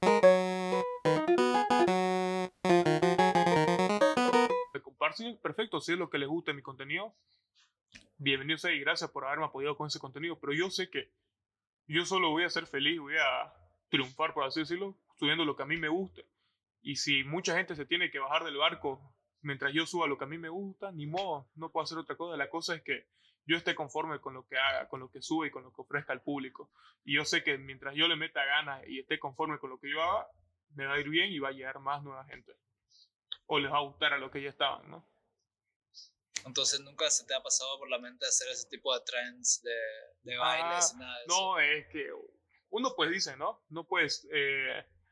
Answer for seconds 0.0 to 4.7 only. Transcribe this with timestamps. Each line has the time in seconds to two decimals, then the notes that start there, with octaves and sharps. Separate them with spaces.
0.02 F#3
0.06 G#3 A#4
0.23 F#3 C#5
0.72 B4
1.05 D#3 B4
1.16 D#4
1.28 F4
1.38 B3 F#4
1.54 G#4
1.70 B3 G#4
1.79 F4
1.87 F#3 F#4
2.65 F#3
2.69 F3 F4
2.85 D#3 F4
3.02 F3 F#4
3.18 F#3 G#4
3.35 F3 G#4
3.46 F3
3.51 D#3 A#4
3.68 F3
3.79 F#3
3.89 G#3
4.01 D#4 C#5
4.17 B3 B4
4.28 B4
4.33 B3 A#4
4.50 B4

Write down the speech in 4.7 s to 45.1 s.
de comparsa. Perfecto, si es lo que les gusta mi contenido, bienvenido sea y gracias por haberme apoyado con ese contenido, pero yo sé que yo solo voy a ser feliz, voy a triunfar, por así decirlo, subiendo lo que a mí me guste. Y si mucha gente se tiene que bajar del barco mientras yo suba lo que a mí me gusta, ni modo, no puedo hacer otra cosa. La cosa es que yo esté conforme con lo que haga, con lo que sube y con lo que ofrezca al público. Y yo sé que mientras yo le meta ganas y esté conforme con lo que yo haga, me va a ir bien y va a llegar más nueva gente. O les va a gustar a lo que ya estaban, ¿no? Entonces nunca se te ha pasado por la mente hacer ese tipo de trends de, de bailes, ah, nada de No, es que uno pues dice, ¿no? No puedes, eh,